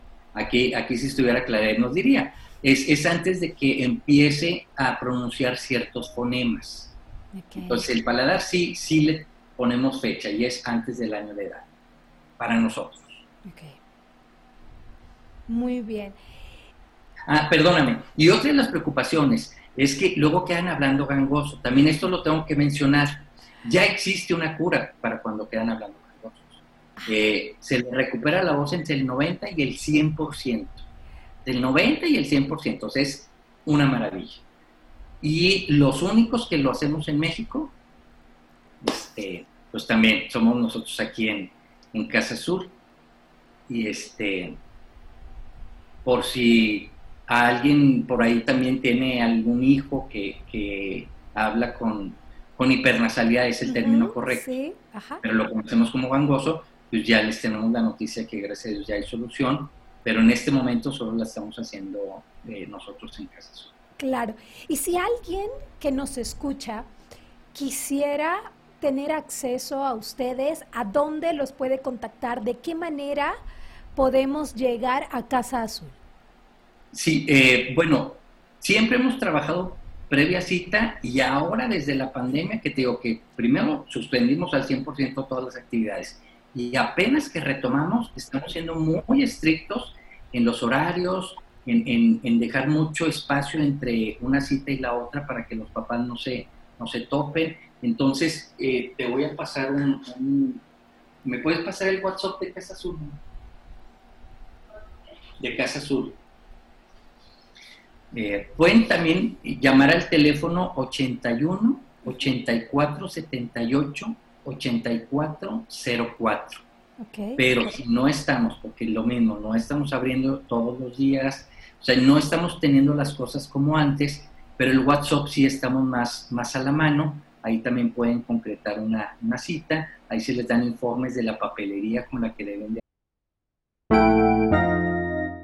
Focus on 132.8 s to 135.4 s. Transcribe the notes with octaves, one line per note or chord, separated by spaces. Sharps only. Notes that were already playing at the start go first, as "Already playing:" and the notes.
A#1 A3 E4 F#5 G5 D7
F2 D#4 F5 A#6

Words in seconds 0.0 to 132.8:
Aquí, aquí si estuviera Claret nos diría, es, es antes de que empiece a pronunciar ciertos fonemas. Entonces el paladar sí, sí le ponemos fecha y es antes del año de edad, para nosotros. Muy bien. Ah, perdóname. Y otra de las preocupaciones es que luego quedan hablando gangoso. También esto lo tengo que mencionar. Ya existe una cura para cuando quedan hablando gangosos. Eh, se le recupera la voz entre el 90 y el 100%. Del 90 y el 100%. O sea, es una maravilla. Y los únicos que lo hacemos en México, este, pues también somos nosotros aquí en, en Casa Sur. Y este, por si alguien por ahí también tiene algún hijo que, habla con, con hipernasalidad, es el término correcto, pero lo conocemos como gangoso, pues ya les tenemos la noticia que gracias a Dios ya hay solución, pero en este momento solo la estamos haciendo eh, nosotros en Casa. Claro, y si alguien que nos escucha quisiera tener acceso a ustedes, ¿a dónde los puede contactar? ¿De qué manera podemos llegar a Casa Azul? Sí, eh, bueno, siempre hemos trabajado previa cita y ahora desde la pandemia, que te digo que primero suspendimos al 100% todas las actividades y apenas que retomamos, estamos siendo muy, estrictos en los horarios, en, dejar mucho espacio entre una cita y la otra para que los papás no se, no se topen. Entonces, eh, te voy a pasar un, ¿Me puedes pasar el WhatsApp de Casa Azul? De Casa Azul. Eh, pueden también llamar al teléfono 81 84 78 84 04. Pero si no estamos, porque lo mismo, no estamos abriendo todos los días, o sea, no estamos teniendo las cosas como antes, pero el WhatsApp sí estamos más, más a la mano, ahí también pueden concretar una, una cita, ahí se les dan informes de la papelería con la que deben de